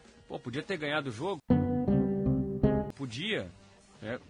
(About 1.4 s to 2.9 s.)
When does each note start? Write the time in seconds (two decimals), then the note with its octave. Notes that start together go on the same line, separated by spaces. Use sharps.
1.50 F#2 D3 B3
1.88 C#2 C3 G3
2.26 C#2 C3
2.63 C#2 C3 G#3